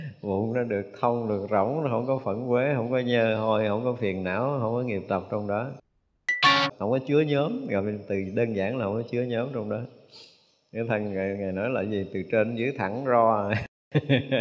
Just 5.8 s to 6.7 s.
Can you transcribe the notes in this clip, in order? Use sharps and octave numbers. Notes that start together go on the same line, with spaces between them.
B6
D3 C#4 C#6 A6 D7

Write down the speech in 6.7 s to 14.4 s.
Không có chứa nhóm gọi từ đơn giản là không có chứa nhóm trong đó. Cái thân ngài, ngài nói là gì? Từ trên dưới thẳng ro.